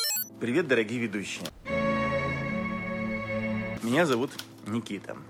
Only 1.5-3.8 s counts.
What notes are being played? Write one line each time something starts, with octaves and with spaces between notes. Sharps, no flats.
E2 C#3 A3 C#5
A2 F#3 A3 C#5
A2 F#3 A3